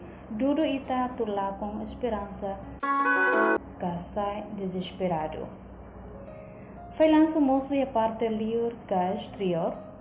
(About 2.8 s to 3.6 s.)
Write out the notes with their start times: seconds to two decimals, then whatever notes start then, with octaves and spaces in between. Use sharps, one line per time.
2.83 C#4 C#5
2.99 C#4
3.05 B4
3.16 F#3
3.27 B4
3.33 A2